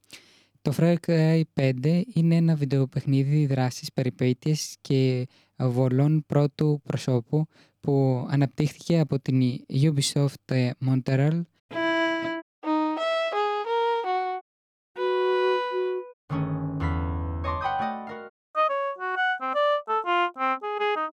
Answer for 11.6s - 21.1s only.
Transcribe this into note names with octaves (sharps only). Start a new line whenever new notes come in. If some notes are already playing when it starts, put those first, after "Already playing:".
E4
D#4
E5
G#4
A#4
F#4
F#4 B4
F#4
G1 D#3 A3 C#4 G#4
E2 A4 F5 B5 B6
C#5 D#5 A5 C6 D6 A#6
F#5 G5 B5 D#6 G6
A3 F#4 D5 D#5
F#4 A#4 F5
D#5
C#5
F#4
F#5
C4
D5
A4
F4
C4
G#4
G#4
D#4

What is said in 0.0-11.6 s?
Το Far Cry 5 είναι ένα βιντεοπαιχνίδι δράσης, περιπέτειες και βολών πρώτου προσώπου που αναπτύχθηκε από την Ubisoft ε, Montreal